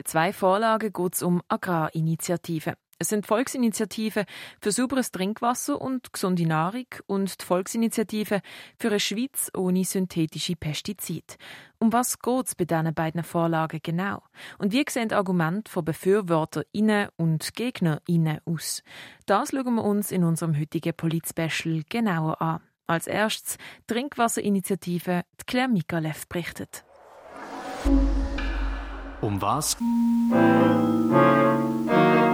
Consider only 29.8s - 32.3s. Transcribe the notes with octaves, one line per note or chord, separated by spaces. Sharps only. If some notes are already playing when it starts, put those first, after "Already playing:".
Already playing: A#3
A2 E3 G3 C4
D#4
E4
C#3 F3 A3 C#4
D#3 F#3 A#3 D#4